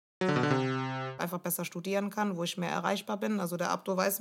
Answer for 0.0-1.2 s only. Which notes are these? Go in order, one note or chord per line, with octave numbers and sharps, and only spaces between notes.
F#3
D3
B2
D3
C3